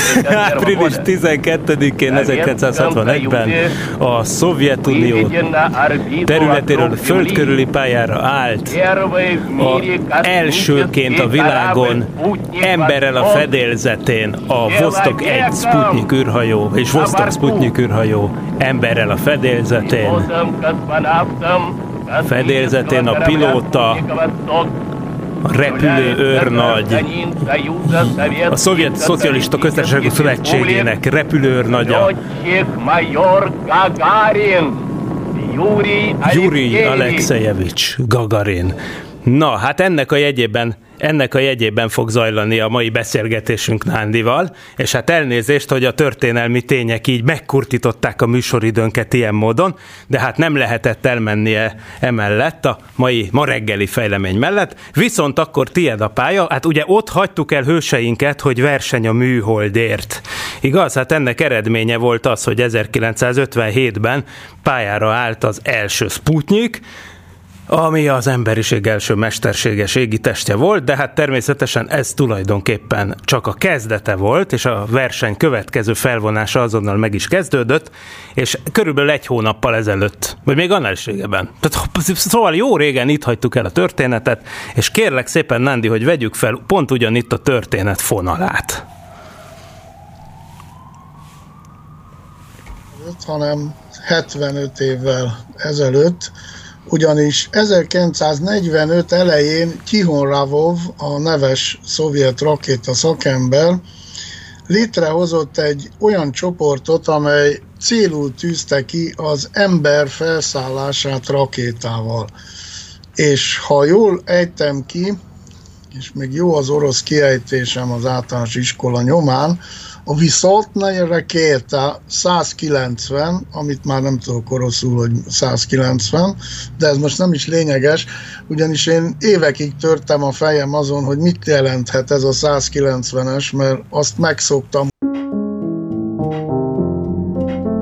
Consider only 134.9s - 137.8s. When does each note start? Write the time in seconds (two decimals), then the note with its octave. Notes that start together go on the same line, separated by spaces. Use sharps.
135.02 C#4
135.32 G#3
135.61 E3
135.90 A2
136.19 D#3
136.49 C3
136.78 F2
137.07 F#1
137.36 C4
137.65 A3